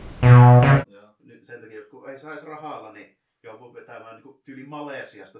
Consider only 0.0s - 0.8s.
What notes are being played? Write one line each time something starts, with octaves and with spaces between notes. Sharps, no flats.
B2
C#3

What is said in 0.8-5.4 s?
Joo. Nyt sen takia, kun ei saisi rahalla, niin joudun vetämään niin tyyli Malesiasta